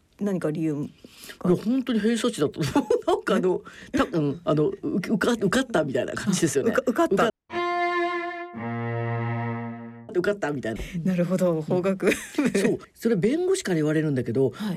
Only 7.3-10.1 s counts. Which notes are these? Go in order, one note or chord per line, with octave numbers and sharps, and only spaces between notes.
F4
A#2